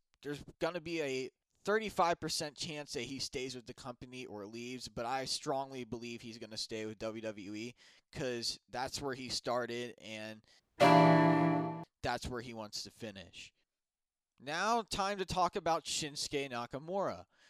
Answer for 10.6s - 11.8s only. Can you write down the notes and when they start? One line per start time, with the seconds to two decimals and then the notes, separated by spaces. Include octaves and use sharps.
10.81 D#2 A#2 C#3 E3 D4 E4 D5